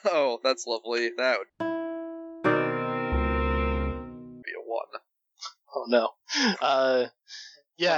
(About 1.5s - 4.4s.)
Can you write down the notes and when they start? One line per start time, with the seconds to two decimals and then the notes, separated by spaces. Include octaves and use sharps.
1.60 E4
2.44 B2 D#3 C4 A#4 D5
3.12 C#2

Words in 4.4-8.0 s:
be a one. Oh no. Uh, yeah.